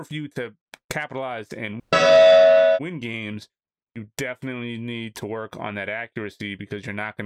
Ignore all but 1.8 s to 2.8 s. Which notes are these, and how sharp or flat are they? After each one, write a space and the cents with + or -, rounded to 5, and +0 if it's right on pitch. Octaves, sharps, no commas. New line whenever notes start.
B3 -5 C#5 +0 E5 -30